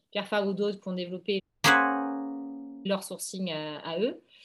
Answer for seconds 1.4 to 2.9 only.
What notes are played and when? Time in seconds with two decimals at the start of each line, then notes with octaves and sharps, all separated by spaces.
1.64 A#3 C#4 G#4 B4 C5 F#5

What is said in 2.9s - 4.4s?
leur sourcing à, eux.